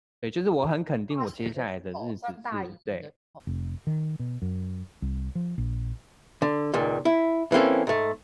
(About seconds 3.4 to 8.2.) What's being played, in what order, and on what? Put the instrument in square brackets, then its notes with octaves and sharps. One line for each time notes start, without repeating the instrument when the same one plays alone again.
[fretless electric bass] F1
D#3
B2
F#2
C2
F3
A#1
[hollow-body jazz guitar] D3
C#2 A#2 D#3
E4
E3 A#3 C4 C#4 A4
G#2 A3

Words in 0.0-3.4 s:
对，就是我很肯定我接下来的日子是对，